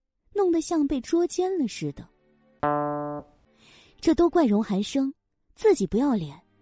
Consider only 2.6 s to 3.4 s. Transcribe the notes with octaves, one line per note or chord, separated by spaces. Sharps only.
D3